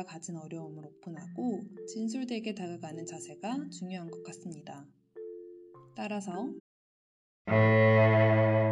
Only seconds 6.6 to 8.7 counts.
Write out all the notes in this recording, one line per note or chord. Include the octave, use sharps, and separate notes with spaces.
A2